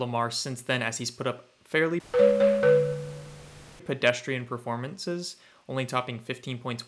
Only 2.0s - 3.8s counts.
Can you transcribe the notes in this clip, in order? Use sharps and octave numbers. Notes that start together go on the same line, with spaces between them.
B4
G#3 C#5
G#3 C#5
D3 B4